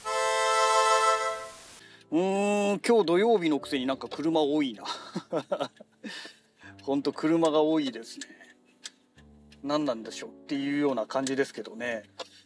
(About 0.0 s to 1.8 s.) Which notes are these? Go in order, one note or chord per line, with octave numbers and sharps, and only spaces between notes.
A4 C5 E5